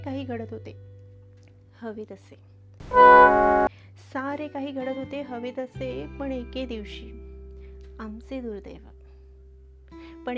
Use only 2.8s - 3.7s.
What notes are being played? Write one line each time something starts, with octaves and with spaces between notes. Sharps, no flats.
G#3 C#4 F#4 B4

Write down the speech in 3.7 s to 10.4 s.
सारे काही घडत होते हवे तसे पण एके दिवशी आमचे दुर्दैव. पण